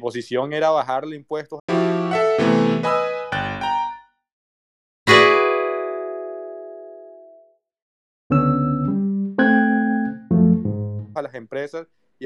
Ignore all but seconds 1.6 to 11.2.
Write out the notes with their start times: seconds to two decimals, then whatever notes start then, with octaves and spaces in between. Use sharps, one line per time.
1.68 F3 E4 F#4 G4
2.11 A4 E5 F#5
2.38 C3 E3 A3 B3
2.83 B4 D#5 G#5 B5 D#6 E6
3.32 G1 G5 F#6 A6
3.61 G5 A#5
5.07 E4 F#4 G#4 B4 D5
8.30 C#2 D3 B3 C#4 E6
8.88 G3
9.38 A3 C4 G5 F#6 G#6
10.31 F#2 F3 A3
10.65 G#2